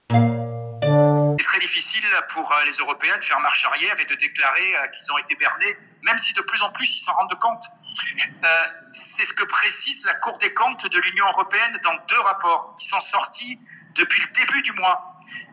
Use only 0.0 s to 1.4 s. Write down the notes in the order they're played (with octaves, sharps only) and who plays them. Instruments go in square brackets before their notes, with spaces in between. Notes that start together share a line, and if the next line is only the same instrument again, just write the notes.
[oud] A#2 F5
[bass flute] D3 [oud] D5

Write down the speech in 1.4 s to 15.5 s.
est très difficile pour euh, les Européens de faire marche arrière et de déclarer euh, qu'ils ont été bernés, même si de plus en plus ils s'en rendent compte. Euh, c'est ce que précise la Cour des comptes de l'Union européenne dans deux rapports qui sont sortis depuis le début du mois.